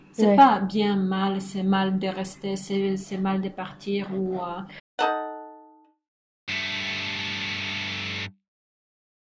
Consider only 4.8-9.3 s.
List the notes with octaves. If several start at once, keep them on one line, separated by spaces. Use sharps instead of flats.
D#4 A4 F#5
G2 A3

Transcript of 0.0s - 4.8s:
C'est Ouais. pas bien mal, c'est mal de rester, c'est mal de partir ou euh,